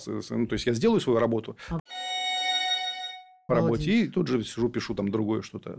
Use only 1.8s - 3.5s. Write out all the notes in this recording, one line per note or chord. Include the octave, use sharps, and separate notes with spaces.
F#5 A#6